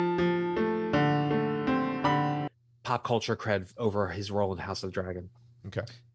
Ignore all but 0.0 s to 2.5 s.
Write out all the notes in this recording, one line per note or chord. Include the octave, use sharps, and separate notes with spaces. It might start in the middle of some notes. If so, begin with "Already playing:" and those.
Already playing: F3 A5
F3
A3
D3
A3
C4
D3 B5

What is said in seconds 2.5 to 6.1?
pop culture cred over his role in House of the Dragon. Okay.